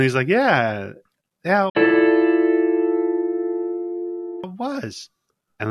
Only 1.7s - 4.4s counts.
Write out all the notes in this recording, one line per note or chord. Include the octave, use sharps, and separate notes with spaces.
E4 F4 A4 D5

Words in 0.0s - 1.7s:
he's like, "Yeah, yeah,